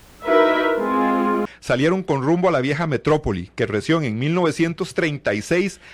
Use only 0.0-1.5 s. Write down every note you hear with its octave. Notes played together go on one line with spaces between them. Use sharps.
D#4 E4 F#4 A#4 B4 E5
G#3 C4 F4 G#4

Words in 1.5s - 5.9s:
salieron con rumbo a la vieja metrópoli, que recién en 1936